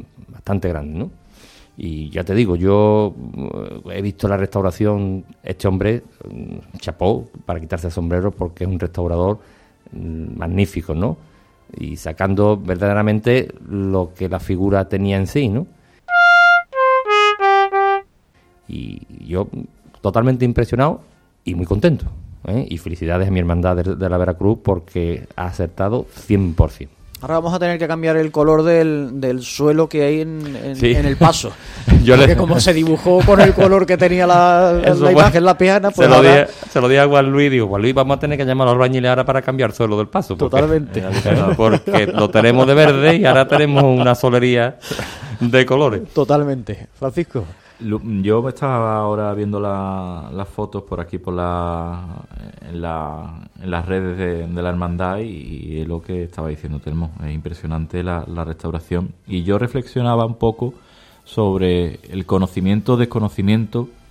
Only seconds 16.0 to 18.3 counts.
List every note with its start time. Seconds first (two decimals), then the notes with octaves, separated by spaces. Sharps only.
16.11 F5
16.75 C5
17.08 G#4
17.41 G4
17.73 G4